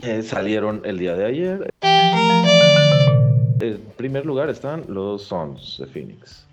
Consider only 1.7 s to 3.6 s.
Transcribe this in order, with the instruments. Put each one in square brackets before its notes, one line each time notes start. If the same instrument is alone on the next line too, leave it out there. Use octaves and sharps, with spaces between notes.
[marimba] E3 [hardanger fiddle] G4
[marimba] F3
[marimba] A3 [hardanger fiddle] A#4
[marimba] F3
[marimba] E3 [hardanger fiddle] D5
[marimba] D3
D3
C3
A#2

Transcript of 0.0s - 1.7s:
Eh, salieron el día de ayer.